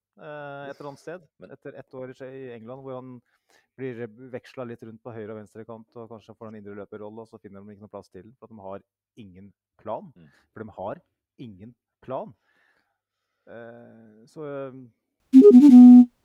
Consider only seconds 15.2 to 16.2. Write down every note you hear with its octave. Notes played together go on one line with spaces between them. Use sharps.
C4
G#4
B3
D4
B3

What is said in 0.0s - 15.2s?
et eller annet sted. Etter ett år i England, hvor han blir veksla litt rundt på høyre og venstre kant og kanskje får en indre løperrolle, og så finner de ikke noe plass til for at de har ingen plan. Mm. For de har ingen plan. Eh, så eh,